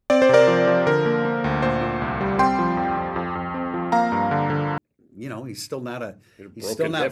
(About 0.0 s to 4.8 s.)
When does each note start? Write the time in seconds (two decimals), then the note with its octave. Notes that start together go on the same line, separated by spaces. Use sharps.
0.10 C4 D5
0.22 C5
0.29 C3 A#4 D5
0.47 F3
0.67 F3
0.87 D3 A#4
1.06 A#3
1.25 A#3
1.44 D2
1.62 A#2 C5
1.81 A#2
2.02 C2
2.21 G3
2.39 C4 G5 C6
2.59 F3
2.77 F2
2.97 F2
3.16 F2
3.35 F2
3.54 C4
3.74 F3
3.92 A#3 F5 A#5
4.12 G2
4.31 D3
4.50 D3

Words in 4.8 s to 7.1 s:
you know, he's still not a He had a he's still not hip.